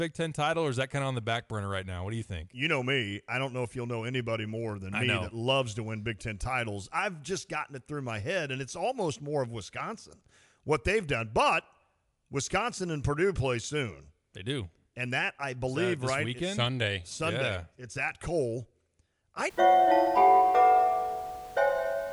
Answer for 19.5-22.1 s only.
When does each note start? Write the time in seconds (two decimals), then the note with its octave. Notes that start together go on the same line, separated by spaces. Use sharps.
19.58 F4 C5 C#5 E5 F#5 C#6
19.88 E4 C#5 F5 A5
20.15 G4 A4 F#5 G#5 B5
20.54 A4 B4 E5 F#5 A#5 D6
21.57 C5 C#5 E5 G5 G#5 C6